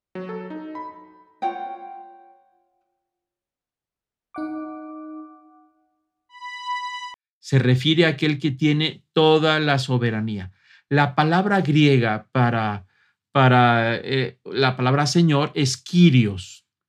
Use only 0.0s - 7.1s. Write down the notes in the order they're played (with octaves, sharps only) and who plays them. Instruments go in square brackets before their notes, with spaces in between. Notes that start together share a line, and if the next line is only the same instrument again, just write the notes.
[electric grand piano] F#3
A4
D#4
B5
[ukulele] F4 C#5 F#5 G5
[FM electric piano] D#4 F#5 D6
[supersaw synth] B5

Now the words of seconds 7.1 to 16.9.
Se refiere a aquel que tiene toda la soberanía. La palabra griega para, para eh, la palabra Señor es Kyrios